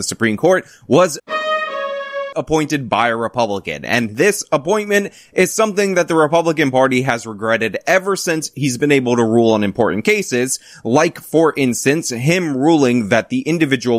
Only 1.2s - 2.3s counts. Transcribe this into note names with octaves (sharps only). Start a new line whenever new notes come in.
D#5
C#5